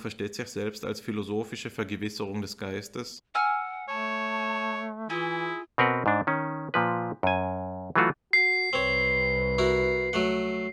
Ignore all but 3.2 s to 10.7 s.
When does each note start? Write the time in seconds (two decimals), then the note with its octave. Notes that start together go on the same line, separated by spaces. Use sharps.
3.35 F#5 G#5 E6 F6
3.89 A3 C#5 A5
5.10 E3 E4 F4 G#4
5.78 B2 C4 A#4 B4 F#5
6.06 G#2 D4
6.27 D#3 C#4
6.74 A#2 F3 B4
7.23 F#2 G#5
7.96 E3 F#3 A3 F4 F#4
8.33 F#4 C7
8.73 C2 C4 B4 C#5
9.58 E4 F#4 A#4
10.13 F#3 A3 F#5